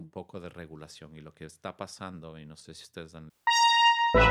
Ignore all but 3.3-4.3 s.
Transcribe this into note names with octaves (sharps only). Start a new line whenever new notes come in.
A#5
A1 B4 E5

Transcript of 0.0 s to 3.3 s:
un poco de regulación y lo que está pasando, y no sé si ustedes han